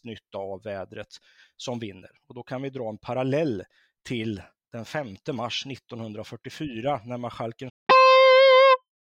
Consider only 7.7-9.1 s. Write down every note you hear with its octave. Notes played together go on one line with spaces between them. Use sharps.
C5